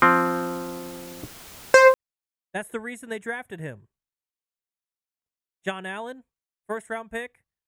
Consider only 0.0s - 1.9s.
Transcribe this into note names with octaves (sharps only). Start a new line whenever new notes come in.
F3 C4
C5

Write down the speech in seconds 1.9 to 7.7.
That's the reason they drafted him. John Allen, first round pick,